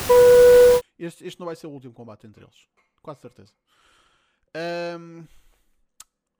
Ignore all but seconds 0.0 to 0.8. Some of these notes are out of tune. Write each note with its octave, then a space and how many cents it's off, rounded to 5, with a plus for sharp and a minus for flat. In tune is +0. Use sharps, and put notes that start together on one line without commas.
B4 -10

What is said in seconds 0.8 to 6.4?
Este, este não vai ser o último combate entre eles, quase certeza. Ahm,